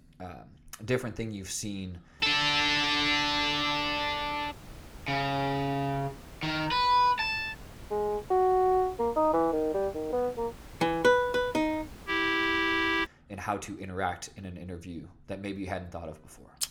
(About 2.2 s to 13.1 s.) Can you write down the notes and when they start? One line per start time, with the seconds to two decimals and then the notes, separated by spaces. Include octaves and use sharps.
2.23 D4 A4
5.08 C#3
6.43 D#3
6.71 B4
7.19 A5
7.91 G#3
8.30 F#4
8.99 A#3
9.16 D#4
9.33 E3
9.52 D#3
9.74 G3
9.95 D#3
10.12 B3
10.37 A#3
10.81 E3
11.05 B4
11.34 B4
11.55 D#4
12.07 E4 G4